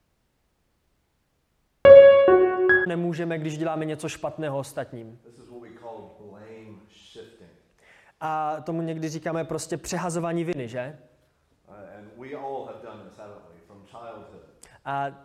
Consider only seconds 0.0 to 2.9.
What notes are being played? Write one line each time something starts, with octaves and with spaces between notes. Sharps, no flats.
C#5
F#4
G#6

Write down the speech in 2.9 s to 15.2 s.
nemůžeme, když děláme něco špatného ostatním. A tomu někdy říkáme prostě přehazování viny, že? A